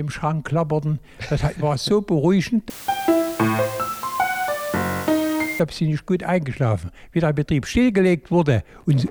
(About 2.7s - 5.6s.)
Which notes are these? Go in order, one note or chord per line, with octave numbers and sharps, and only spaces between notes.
G5
E4
A2
C5
E6
C6
F#5
D5
F#1
D#4
C7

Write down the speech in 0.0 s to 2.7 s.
im Schrank klapperten. Das war so beruhigend,